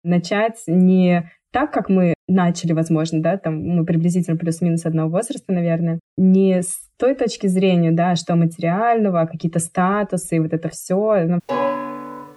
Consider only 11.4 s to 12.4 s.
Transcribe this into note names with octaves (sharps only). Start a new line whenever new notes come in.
D3 B3 B4 C#5 G#5